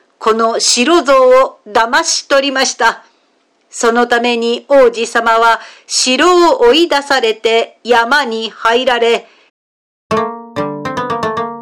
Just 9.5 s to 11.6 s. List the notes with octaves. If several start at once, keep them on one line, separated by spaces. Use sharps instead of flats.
A3
A#3
D3 G3
C4
B3
A#3
A3
A#3